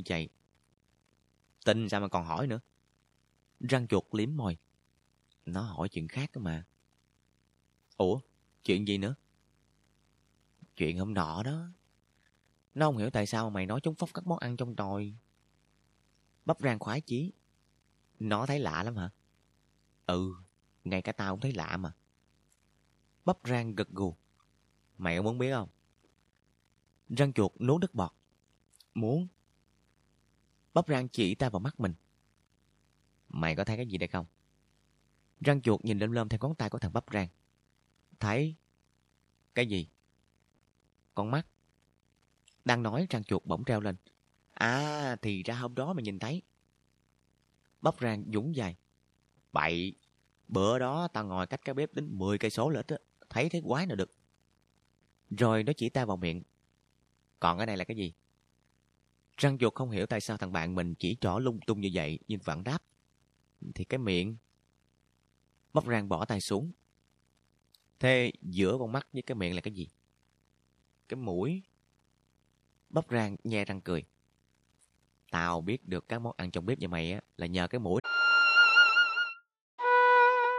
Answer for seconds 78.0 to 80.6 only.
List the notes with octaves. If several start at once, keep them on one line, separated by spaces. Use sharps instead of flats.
F6
B4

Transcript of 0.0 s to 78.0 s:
vậy. Tin sao mà còn hỏi nữa? Răng chuột liếm môi. Nó hỏi chuyện khác cơ mà. Ủa, chuyện gì nữa? Chuyện hôm nọ đó. Nó không hiểu tại sao mày nói chúng phóc các món ăn trong nồi. Bắp rang khoái chí. Nó thấy lạ lắm hả? Ừ, ngay cả tao cũng thấy lạ mà. Bắp rang gật gù. Mày có muốn biết không? Răng chuột nuốt nước bọt. Muốn. Bắp rang chỉ ta vào mắt mình. Mày có thấy cái gì đây không? Răng chuột nhìn lên lơm theo ngón tay của thằng bắp rang. Thấy... Cái gì? Con mắt. Đang nói răng chuột bỗng treo lên. À, thì ra hôm đó mà nhìn thấy. Bắp rang dũng dài. Bậy, bữa đó tao ngồi cách cái bếp đến 10 cây số lết á, thấy thấy quái nào được. Rồi nó chỉ tao vào miệng. Còn cái này là cái gì? Răng chuột không hiểu tại sao thằng bạn mình chỉ trỏ lung tung như vậy nhưng vẫn đáp. Thì cái miệng. Bắp rang bỏ tay xuống. Thế giữa con mắt với cái miệng là cái gì? Cái mũi. Bắp rang nhe răng cười. Tao biết được các món ăn trong bếp nhà mày á, là nhờ cái mũi